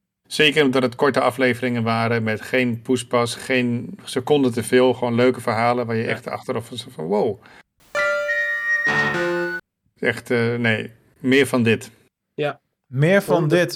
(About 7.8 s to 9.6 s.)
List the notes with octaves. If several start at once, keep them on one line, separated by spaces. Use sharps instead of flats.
D5 F6 B6
A#6
G#1 D2 D3
F3 F#6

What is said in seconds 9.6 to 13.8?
Echt, eh, nee, meer van dit. Meer van dit.